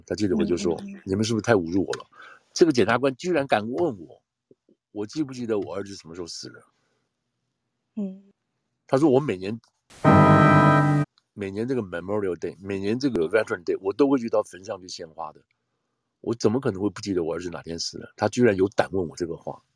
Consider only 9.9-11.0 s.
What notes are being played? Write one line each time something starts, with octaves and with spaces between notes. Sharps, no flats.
G#1 G2 D3 D#5 E5 G5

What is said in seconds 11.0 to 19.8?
每年这个 Memorial Day，每年这个 Veteran Day，我都会去到坟上去献花的。我怎么可能会不记得我儿子哪天死的？他居然有胆问我这个话，